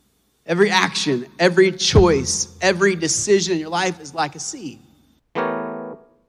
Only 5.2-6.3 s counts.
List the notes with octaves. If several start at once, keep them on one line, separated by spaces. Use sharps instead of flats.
E3 A3 B3 G4 A#4 C#5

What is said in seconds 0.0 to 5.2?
Every action, every choice, every decision in your life is like a seed.